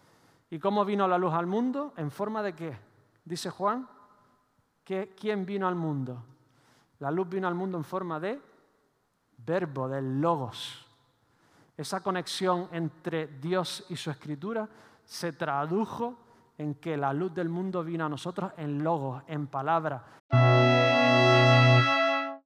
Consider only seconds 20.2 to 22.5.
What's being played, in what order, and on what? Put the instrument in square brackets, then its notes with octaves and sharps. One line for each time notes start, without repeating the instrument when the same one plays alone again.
[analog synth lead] B2 [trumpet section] C#4 E5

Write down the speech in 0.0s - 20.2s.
¿Y cómo vino la luz al mundo? ¿En forma de qué? Dice Juan, ¿quién vino al mundo? La luz vino al mundo en forma de verbo, del logos. Esa conexión entre Dios y su escritura se tradujo en que la luz del mundo vino a nosotros en logos, en palabra,